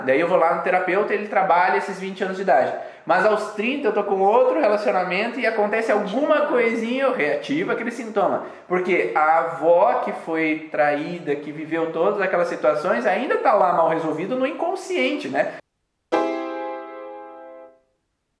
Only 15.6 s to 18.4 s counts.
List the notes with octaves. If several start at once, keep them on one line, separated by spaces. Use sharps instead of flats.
C4 E4 G4 G#4 C5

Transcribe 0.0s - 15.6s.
Daí eu vou lá no terapeuta e ele trabalha esses 20 anos de idade. Mas aos 30 eu tô com outro relacionamento e acontece alguma coisinha, eu reativo aquele sintoma. Porque a avó que foi traída, que viveu todas aquelas situações, ainda tá lá mal resolvido no inconsciente, né?